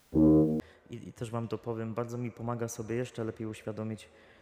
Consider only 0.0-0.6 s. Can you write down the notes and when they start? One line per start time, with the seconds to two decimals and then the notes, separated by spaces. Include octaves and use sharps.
0.14 D#2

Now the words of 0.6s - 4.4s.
i, i też Wam to powiem, bardzo mi pomaga sobie jeszcze lepiej uświadomić,